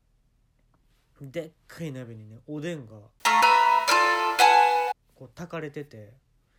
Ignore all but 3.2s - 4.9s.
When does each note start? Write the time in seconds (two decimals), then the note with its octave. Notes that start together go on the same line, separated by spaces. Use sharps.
3.25 A3 F4 A#5
3.42 B4 E5 A#5 B5
3.88 F4 A4 A#4 D5
4.39 B4 F#5 G#5 A5